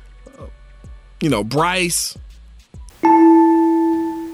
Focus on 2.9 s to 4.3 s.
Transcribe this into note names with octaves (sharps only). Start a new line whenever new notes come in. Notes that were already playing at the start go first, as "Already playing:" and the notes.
E4 A5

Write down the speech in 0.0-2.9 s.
uh, you know, Bryce.